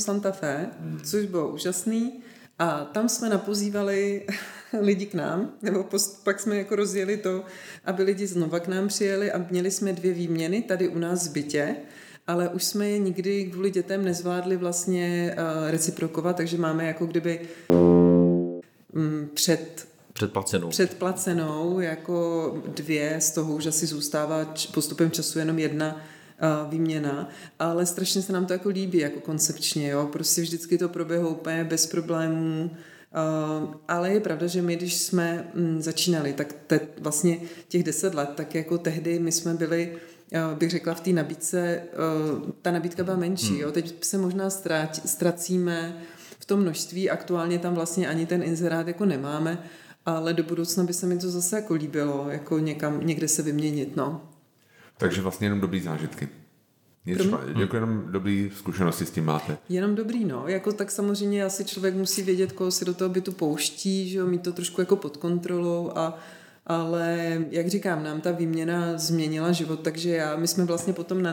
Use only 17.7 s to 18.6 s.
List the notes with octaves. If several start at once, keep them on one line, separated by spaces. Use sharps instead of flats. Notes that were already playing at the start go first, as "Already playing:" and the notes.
Already playing: F2